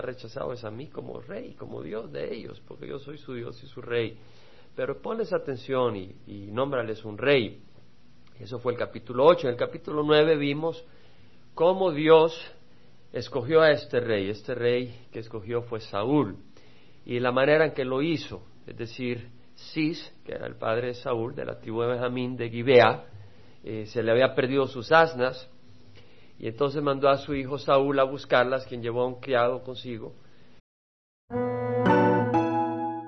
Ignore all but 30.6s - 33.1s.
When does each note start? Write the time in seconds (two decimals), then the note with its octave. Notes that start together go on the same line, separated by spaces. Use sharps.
31.33 A#2 B3
31.86 F#3 D4 A5 F#6
32.34 E4 G#5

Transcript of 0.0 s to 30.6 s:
ha rechazado es a mí como rey, como Dios de ellos, porque yo soy su Dios y su rey. Pero ponles atención y, y nómbrales un rey. Eso fue el capítulo 8. En el capítulo 9 vimos cómo Dios escogió a este rey. Este rey que escogió fue Saúl. Y la manera en que lo hizo, es decir, Cis, que era el padre de Saúl, de la tribu de Benjamín de Gibea, eh, se le había perdido sus asnas, y entonces mandó a su hijo Saúl a buscarlas, quien llevó a un criado consigo,